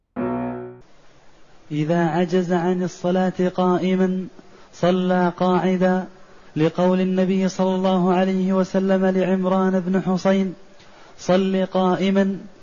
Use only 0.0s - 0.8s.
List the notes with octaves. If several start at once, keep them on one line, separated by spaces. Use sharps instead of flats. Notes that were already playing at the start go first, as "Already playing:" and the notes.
B1 B2 F#3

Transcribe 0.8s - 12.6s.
إذا عجز عن الصلاة قائما صلى قاعدا لقول النبي صلى الله عليه وسلم لعمران بن حصين صل قائما